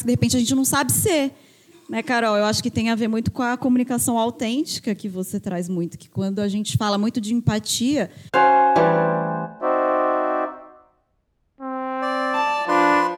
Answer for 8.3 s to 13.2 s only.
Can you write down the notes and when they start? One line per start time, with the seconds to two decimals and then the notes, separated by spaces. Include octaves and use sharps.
8.34 C#4 F#4 C5 F5
8.76 E3 G3 A3
9.62 C4 D#4 F#4 C5 D5 E5
11.61 C4
12.02 D5
12.34 A5
12.69 F3 D4 B4 C6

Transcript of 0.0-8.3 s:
que de repente a gente não sabe ser. Né, Carol? Eu acho que tem a ver muito com a comunicação autêntica que você traz muito, que quando a gente fala muito de empatia,